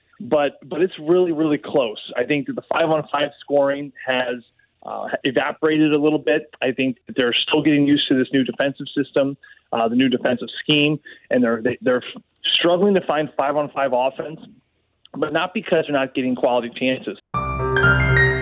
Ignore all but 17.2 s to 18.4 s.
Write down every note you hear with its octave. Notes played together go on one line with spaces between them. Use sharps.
C2 D6
C3
G6
C2 F6
C7
C3
A#6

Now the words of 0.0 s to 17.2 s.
but but it's really really close. I think that the five on five scoring has uh, evaporated a little bit. I think that they're still getting used to this new defensive system, uh, the new defensive scheme, and they're they, they're struggling to find five on five offense, but not because they're not getting quality chances.